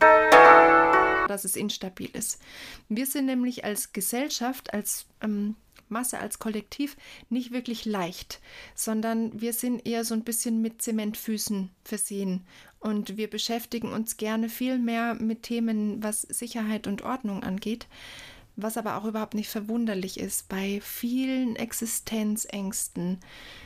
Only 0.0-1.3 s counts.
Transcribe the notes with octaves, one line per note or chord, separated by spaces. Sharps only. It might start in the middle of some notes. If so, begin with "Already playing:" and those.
D#4 A4 D#5
E3 F#3 C#4 A4 D#6
D4 E4
F#4